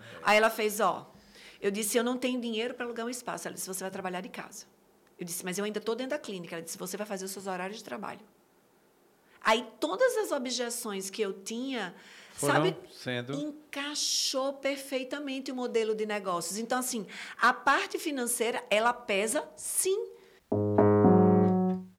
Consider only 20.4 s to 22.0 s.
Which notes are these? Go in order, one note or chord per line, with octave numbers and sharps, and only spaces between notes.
G#2
G#2
F#3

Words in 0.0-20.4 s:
Aí ela fez, ó. Eu disse, eu não tenho dinheiro para alugar um espaço. Ela disse, você vai trabalhar de casa. Eu disse, mas eu ainda estou dentro da clínica. Ela disse, você vai fazer os seus horários de trabalho. Aí todas as objeções que eu tinha, Foram sabe, sendo- encaixou perfeitamente o modelo de negócios. Então, assim, a parte financeira, ela pesa sim.